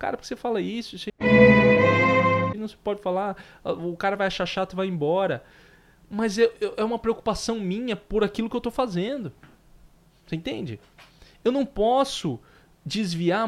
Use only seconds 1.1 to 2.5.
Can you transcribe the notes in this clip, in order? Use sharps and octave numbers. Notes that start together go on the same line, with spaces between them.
D2 C3 E3 G#3 B4
G#2 F3 G#3 C4 C5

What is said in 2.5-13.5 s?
aí não se pode falar. O cara vai achar chato e vai embora. Mas é, é uma preocupação minha por aquilo que eu estou fazendo. Você entende? Eu não posso desviar